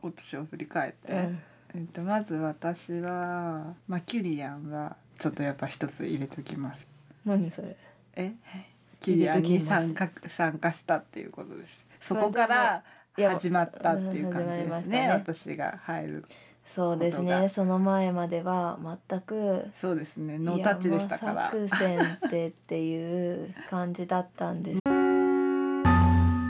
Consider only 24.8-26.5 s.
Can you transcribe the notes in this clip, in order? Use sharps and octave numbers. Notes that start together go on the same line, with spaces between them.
C#4 F#4
F2 B3 A5 D#6 A6